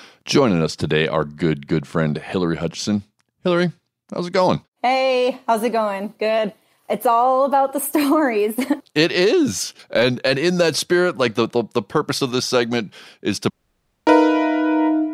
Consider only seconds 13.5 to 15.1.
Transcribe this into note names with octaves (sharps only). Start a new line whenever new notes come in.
D#4 A#4 B4 E5 F5